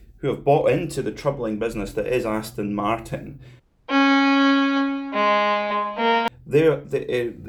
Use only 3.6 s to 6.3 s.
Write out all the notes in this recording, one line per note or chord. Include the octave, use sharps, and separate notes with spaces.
C#4
G#3
A#3